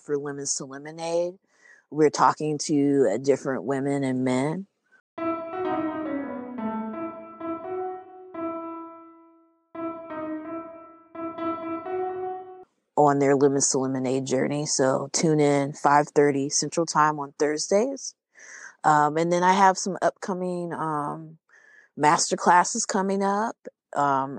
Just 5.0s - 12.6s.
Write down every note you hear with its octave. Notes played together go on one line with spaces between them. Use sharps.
E4
F#4
D#4
E4
D#4
C#4
B3
A3
E4
E4
F#4
E4
E4
D#4
E4
E4
E4
E4
F#4
F#4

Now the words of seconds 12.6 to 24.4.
on their lemons to lemonade journey. So tune in 5:30 Central Time on Thursdays. Um, and then I have some upcoming um, master classes coming up, um,